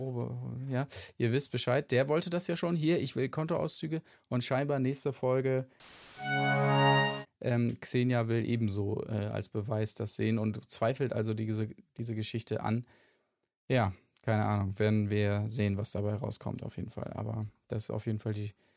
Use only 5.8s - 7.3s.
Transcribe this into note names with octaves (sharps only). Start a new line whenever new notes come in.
C#3 G#3 F#5
A#5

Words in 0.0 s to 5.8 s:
Robe, ja, ihr wisst Bescheid. Der wollte das ja schon hier. Ich will Kontoauszüge und scheinbar nächste Folge.